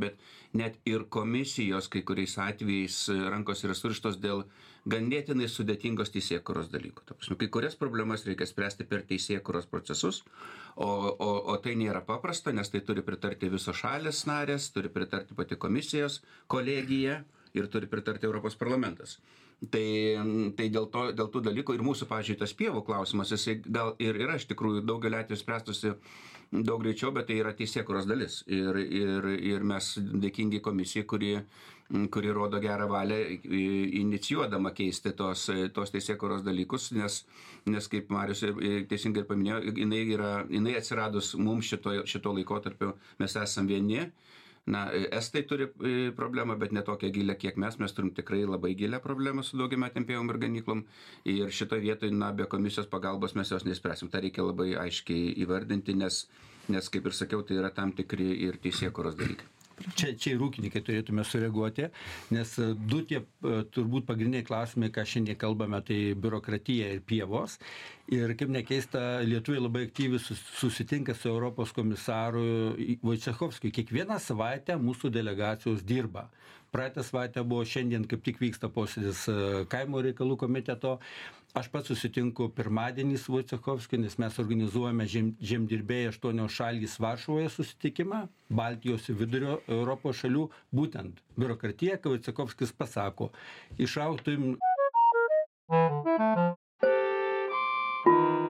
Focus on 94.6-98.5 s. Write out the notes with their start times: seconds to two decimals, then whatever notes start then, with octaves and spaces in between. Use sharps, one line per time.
94.61 F#5
94.77 C#5
94.94 A#5
95.13 A#4
95.29 D#5
95.71 E3
95.89 D3
96.05 E4
96.19 A3
96.35 F3
96.83 G4 A4 C5
97.51 C6 D6
98.06 D#3 E3 F4